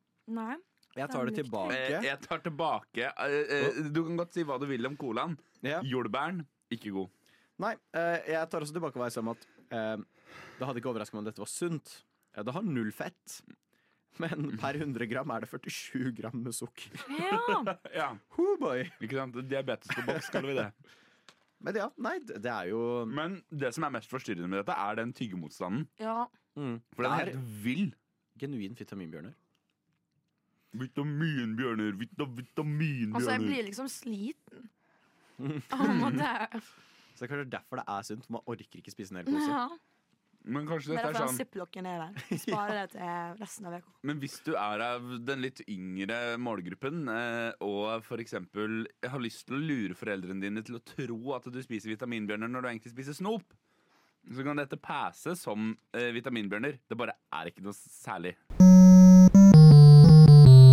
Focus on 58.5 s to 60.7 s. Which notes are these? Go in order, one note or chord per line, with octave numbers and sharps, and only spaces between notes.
F#3
G3
D#3
D3
E3
D#3
D3
C3